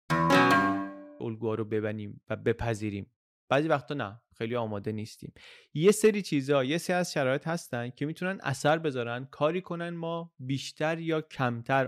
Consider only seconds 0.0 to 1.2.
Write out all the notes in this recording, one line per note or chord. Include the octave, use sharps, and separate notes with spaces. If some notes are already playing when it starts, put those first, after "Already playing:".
E2
B2 F#3 C#4
G2